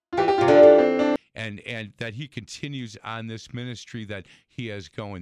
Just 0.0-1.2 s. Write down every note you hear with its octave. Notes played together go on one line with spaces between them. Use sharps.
F4
E3 G4
G4
F4
C3
D3 D4
E3
C4
D4